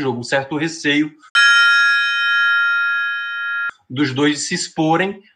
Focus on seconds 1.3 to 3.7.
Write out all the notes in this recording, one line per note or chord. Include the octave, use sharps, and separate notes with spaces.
F6 G#6 A#6 D#7